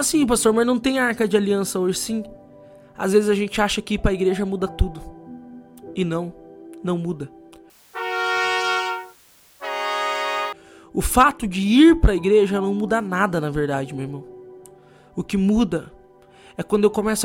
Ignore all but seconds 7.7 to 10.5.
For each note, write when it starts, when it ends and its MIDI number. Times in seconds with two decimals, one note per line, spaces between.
7.95 9.09 66
7.95 9.09 70
9.62 10.50 61
9.62 10.50 66
9.62 10.50 68
9.62 10.50 73
9.62 10.50 75
9.62 10.50 82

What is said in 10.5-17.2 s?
O fato de ir para a igreja não muda nada, na verdade, meu irmão. O que muda é quando eu começo